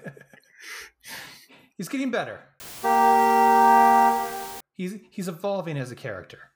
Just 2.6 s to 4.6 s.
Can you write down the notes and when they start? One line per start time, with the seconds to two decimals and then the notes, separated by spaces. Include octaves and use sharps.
2.84 A#3 G4